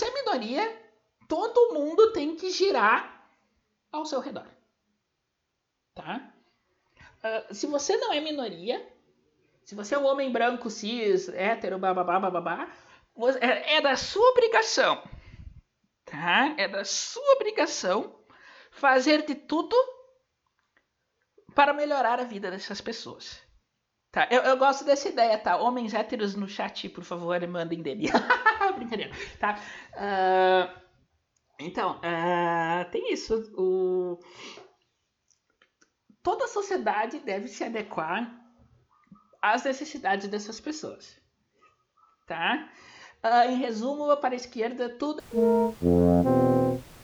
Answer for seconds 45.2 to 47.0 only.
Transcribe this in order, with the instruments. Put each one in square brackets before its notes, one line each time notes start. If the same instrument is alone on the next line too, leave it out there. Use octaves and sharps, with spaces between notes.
[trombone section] A3 A#4
F2
E2 B2 B3 C4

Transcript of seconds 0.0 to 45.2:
é minoria todo mundo tem que girar ao seu redor tá uh, se você não é minoria se você é um homem branco cis hétero bababá bababá é, é da sua obrigação, tá? É da sua obrigação fazer de tudo para melhorar a vida dessas pessoas. Tá, eu, eu gosto dessa ideia, tá? Homens héteros no chat, por favor, mandem dele. Brincadeira, tá? Uh, então, uh, tem isso. O... Toda sociedade deve se adequar às necessidades dessas pessoas. Tá? Uh, em resumo, para a esquerda, tudo